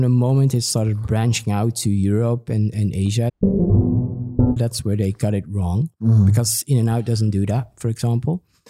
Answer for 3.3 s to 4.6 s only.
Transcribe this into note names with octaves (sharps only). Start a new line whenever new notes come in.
G3
F3
G#2
B2
B2